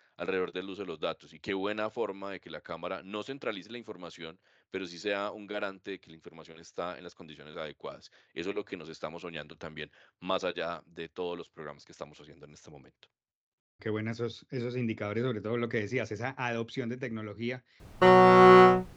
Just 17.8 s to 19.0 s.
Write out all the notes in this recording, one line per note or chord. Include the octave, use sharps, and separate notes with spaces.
B2 F#3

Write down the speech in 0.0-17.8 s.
alrededor del uso de los datos. Y qué buena forma de que la Cámara no centralice la información, pero sí sea un garante de que la información está en las condiciones adecuadas. Eso es lo que nos estamos soñando también, más allá de todos los programas que estamos haciendo en este momento. Qué buenos esos, esos indicadores, sobre todo lo que decías, esa adopción de tecnología